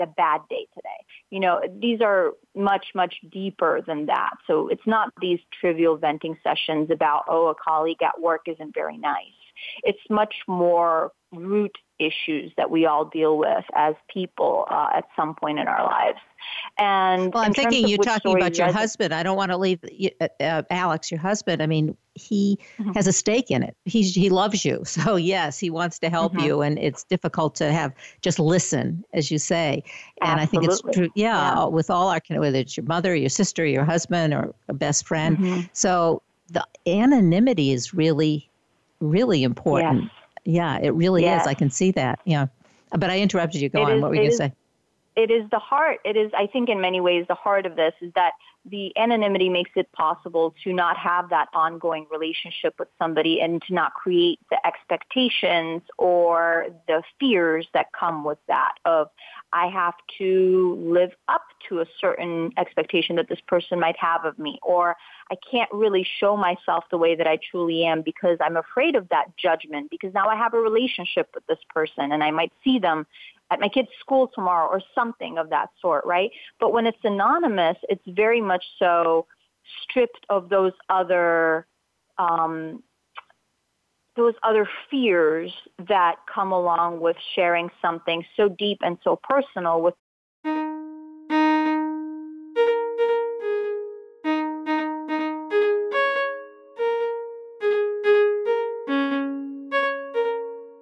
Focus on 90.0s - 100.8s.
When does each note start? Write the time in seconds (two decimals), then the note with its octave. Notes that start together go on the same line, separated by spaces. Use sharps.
90.45 D#4
91.30 D#4
92.56 A#4
92.98 A#4
93.40 G#4
94.25 D#4
94.66 D#4
95.09 D#4
95.51 G#4
95.93 C#5
96.77 A#4
97.61 G#4
98.04 G#4
98.46 A#4
98.88 C#4
99.72 C#5
100.14 A#4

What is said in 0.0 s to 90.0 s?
a bad day today. You know, these are much, much deeper than that. So it's not these trivial venting sessions about, oh, a colleague at work isn't very nice. It's much more root issues that we all deal with as people uh, at some point in our lives. And well, I'm thinking you're talking about your husband. I don't want to leave uh, uh, Alex, your husband. I mean, he mm-hmm. has a stake in it. He's he loves you, so yes, he wants to help mm-hmm. you, and it's difficult to have just listen, as you say. And Absolutely. I think it's true. Yeah, yeah, with all our whether it's your mother, your sister, your husband, or a best friend. Mm-hmm. So the anonymity is really, really important. Yes. Yeah, it really yes. is. I can see that. Yeah. But I interrupted you. Go it on. Is, what were you going to say? It is the heart. It is, I think, in many ways, the heart of this is that the anonymity makes it possible to not have that ongoing relationship with somebody and to not create the expectations or the fears that come with that of I have to live up to a certain expectation that this person might have of me or I can't really show myself the way that I truly am because I'm afraid of that judgment because now I have a relationship with this person and I might see them at my kid's school tomorrow or something of that sort, right? But when it's anonymous, it's very much so stripped of those other um, those other fears that come along with sharing something so deep and so personal with